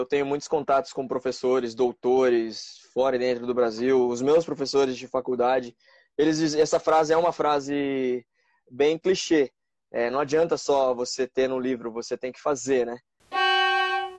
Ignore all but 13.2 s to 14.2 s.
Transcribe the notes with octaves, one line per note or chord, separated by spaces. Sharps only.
F#4 G5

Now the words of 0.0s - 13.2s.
Eu tenho muitos contatos com professores, doutores, fora e dentro do Brasil, os meus professores de faculdade, eles dizem, essa frase é uma frase bem clichê. É, não adianta só você ter no livro, você tem que fazer, né?